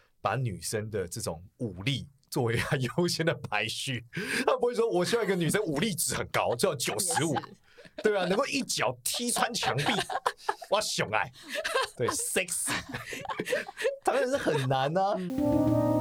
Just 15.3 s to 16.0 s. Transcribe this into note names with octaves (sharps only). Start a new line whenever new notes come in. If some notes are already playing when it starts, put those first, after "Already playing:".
Already playing: C4
D4
A#2
D#4
A#2 D#4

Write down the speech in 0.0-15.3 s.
把女生的这种武力作为他 优先的排序，他不会说我希望一个女生武力值很高，就要九十五，对啊，能够一脚踢穿墙壁，哇，熊爱，对， sexy，当然是很难呐、啊，